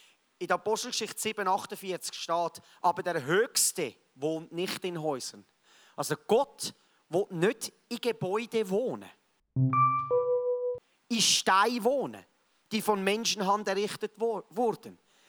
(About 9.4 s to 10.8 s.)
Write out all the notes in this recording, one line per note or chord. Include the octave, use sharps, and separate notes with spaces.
C3
D6
B4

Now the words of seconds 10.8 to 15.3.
in Steinen wohnen, die von Menschenhand errichtet wurden.